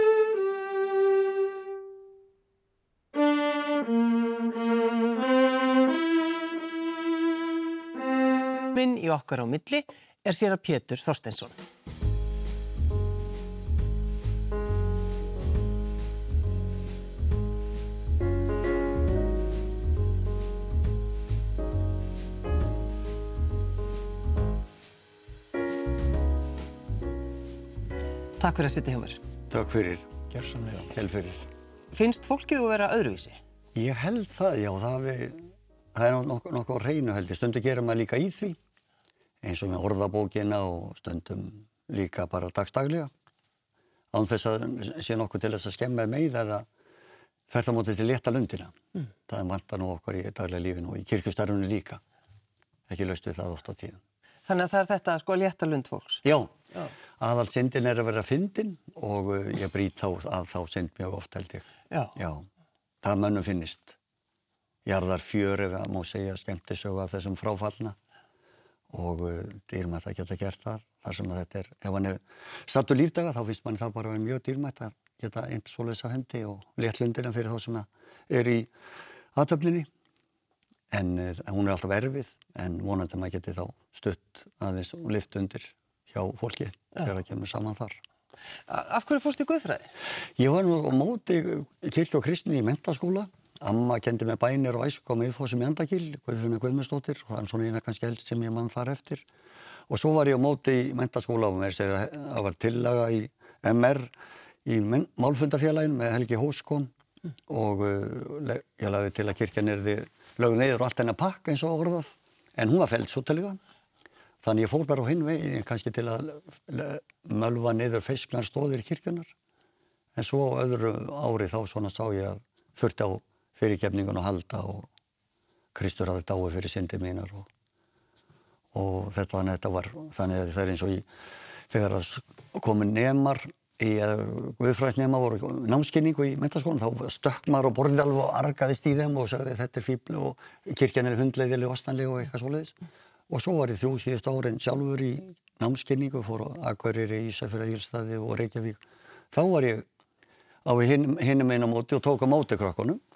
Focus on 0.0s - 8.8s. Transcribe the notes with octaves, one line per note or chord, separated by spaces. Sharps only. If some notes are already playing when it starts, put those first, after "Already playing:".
Already playing: A4
G4
D4
A#3
A#3
C4
E4
E4
C4